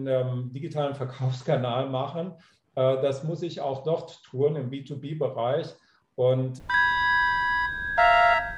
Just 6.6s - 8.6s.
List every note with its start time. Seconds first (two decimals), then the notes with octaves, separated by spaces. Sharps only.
6.70 B5 G6 G#6
7.98 E5 F5 A#5